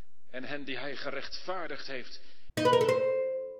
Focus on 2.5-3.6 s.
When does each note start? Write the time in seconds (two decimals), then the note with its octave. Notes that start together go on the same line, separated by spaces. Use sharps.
2.57 D#4
2.65 B4
2.73 A#4
2.81 A4
2.89 C5